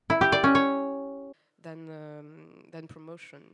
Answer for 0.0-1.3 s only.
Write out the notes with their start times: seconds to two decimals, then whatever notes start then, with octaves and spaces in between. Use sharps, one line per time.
0.10 E4
0.21 G4
0.32 D5
0.44 C#4
0.55 C#5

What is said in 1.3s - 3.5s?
than, um, than promotion.